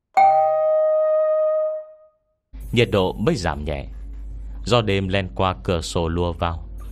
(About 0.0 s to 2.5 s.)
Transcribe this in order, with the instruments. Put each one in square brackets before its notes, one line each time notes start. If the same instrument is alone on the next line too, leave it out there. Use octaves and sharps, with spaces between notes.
[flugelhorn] D#5 [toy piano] G5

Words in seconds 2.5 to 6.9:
Nhiệt độ mới giảm nhẹ. Do đêm len qua cửa sổ lùa vào,